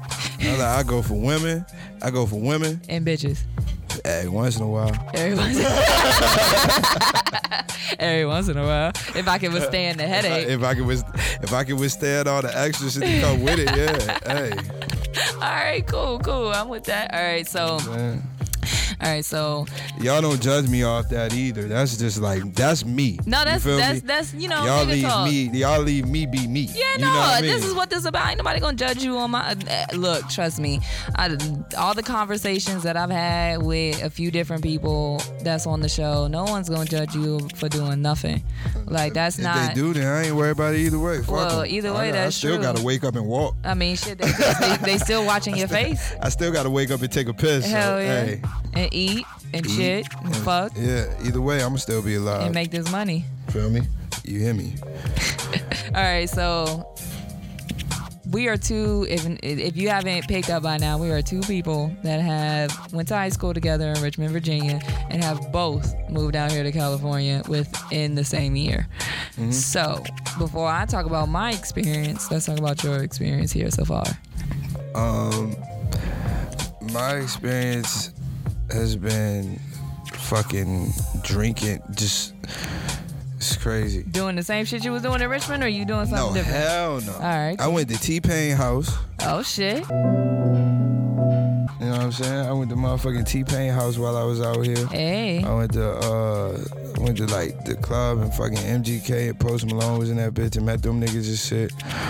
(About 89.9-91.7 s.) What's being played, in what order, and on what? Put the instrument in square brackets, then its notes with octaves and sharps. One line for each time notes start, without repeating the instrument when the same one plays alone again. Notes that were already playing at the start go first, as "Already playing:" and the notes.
Already playing: [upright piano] B2 E5
G3 C4
B2
G#3 C#4
B2 E5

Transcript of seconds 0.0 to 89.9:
I, like, I go for women. I go for women. And bitches. Hey, once in a while. Every once, Every once in a while, if I can withstand the headache. If I can, wis- if I can withstand all the extra shit that come with it, yeah. Hey, All right, cool, cool. I'm with that. All right, so, all right, so Y'all don't judge me off that either. That's just like that's me. no, that's that's me? that's you know, y'all leave talk. me. Y'all leave me be me. Yeah, you no, know what I mean? this is what this is about. Ain't nobody gonna judge you on my uh, look. Trust me, I, all the conversations that I've had with a few different people that's on the show, no one's gonna judge you for doing nothing. Like that's not If not. they do, then I ain't worried about it either way. Fuck Well, 'em. either way, got- that's I still true. gotta wake up and walk. I mean, shit, they, they, they still watching your face. I still gotta wake up and take a piss. Hell so, yeah, Hey, and eat and eat shit and and- fuck Yeah, either way, I'ma still be alive. and make this money. Feel me? You hear me? All right, so we are two. If if you haven't picked up by now, we are two people that have went to high school together in Richmond, Virginia, and have both moved out here to California within the same year. So before I talk about my experience, let's talk about your experience here so far. Um, my experience has been fucking drinking. Just it's crazy. Doing the same shit you was doing in Richmond, or you doing something No, different? hell no. All right. I went to T Pain house. Oh shit.